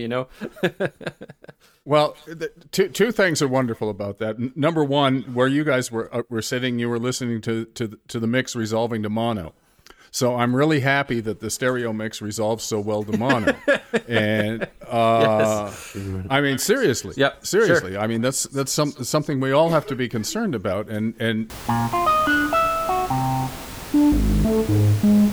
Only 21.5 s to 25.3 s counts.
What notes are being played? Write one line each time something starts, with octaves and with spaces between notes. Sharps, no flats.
A#2
F4
D#5
D4
E5
F#4
C3
D4
G#1
A3
G#2
G#3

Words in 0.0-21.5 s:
You know. well, the, two two things are wonderful about that. N- number one, where you guys were uh, were sitting, you were listening to to to the mix resolving to mono. So I'm really happy that the stereo mix resolves so well to mono. and uh, yes. I mean, seriously, yep, seriously. Sure. I mean, that's that's some, something we all have to be concerned about, and and